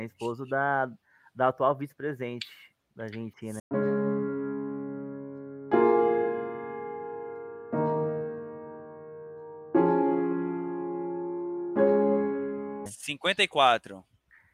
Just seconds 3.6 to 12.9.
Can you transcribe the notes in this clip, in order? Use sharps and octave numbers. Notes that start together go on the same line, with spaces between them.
C#3 G#3 C#4
A#3 F4 G#4
D#3 A#3 D#4
F3 C#4 G#4
G#3 C#4 G#4 C#5